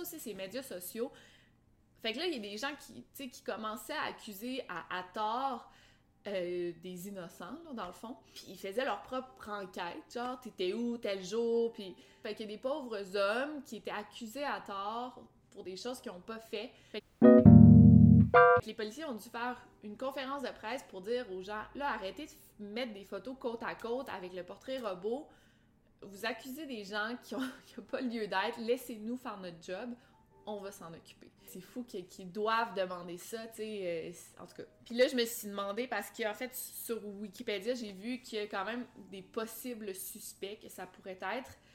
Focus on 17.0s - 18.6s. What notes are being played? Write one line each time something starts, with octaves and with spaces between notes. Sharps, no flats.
A#3 C4 F#4 B4 D#5
E2 A2 D#3 G3 G#3 A#3
B4 F5 B5 D6 F6 G6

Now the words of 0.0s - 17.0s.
aussi sur les médias sociaux. Fait que là, il y a des gens qui, qui commençaient à accuser à, tort euh, des innocents, dans le fond. Puis ils faisaient leur propre enquête, genre, t'étais où tel jour, puis... Fait qu'il y a des pauvres hommes qui étaient accusés à tort pour des choses qu'ils n'ont pas fait. Fait